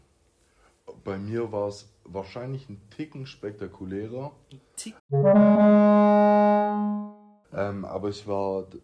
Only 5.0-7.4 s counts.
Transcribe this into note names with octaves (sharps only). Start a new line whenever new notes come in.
C#3
G3
G#3
G#3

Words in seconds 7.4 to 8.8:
Ähm, aber ich war